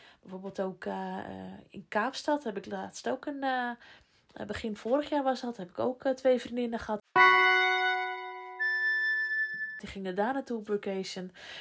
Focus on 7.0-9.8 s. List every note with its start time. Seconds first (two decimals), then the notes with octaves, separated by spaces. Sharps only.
7.16 F#4 F#5 B5 B6 C7
8.60 A6